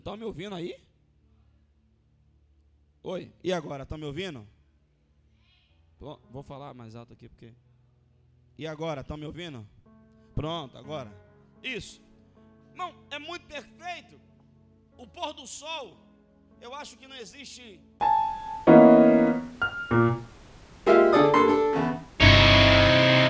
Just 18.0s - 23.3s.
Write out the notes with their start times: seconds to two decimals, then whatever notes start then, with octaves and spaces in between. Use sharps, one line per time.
18.01 G#5 A5
18.67 E3 A#3 B3 C#4 D#4
19.62 F6
19.91 A#2
20.86 G#3 A#3 F4 G4 E5 F5
21.13 D3 G#4 A4 D5 D#6
21.34 G2 A#3 A4 C6
21.48 D4 A4
21.73 E2 C#3
22.21 G1 G2 C3 D#4 E4 C#5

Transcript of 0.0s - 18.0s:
estão me ouvindo aí? Oi, e agora? Estão me ouvindo? Vou falar mais alto aqui porque. E agora, estão me ouvindo? Pronto, agora. Isso. Não, é muito perfeito. O pôr do sol. Eu acho que não existe